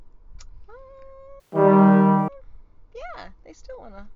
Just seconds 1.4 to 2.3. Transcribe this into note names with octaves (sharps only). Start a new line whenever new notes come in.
D#3 G3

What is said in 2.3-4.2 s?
yeah, they still wanna.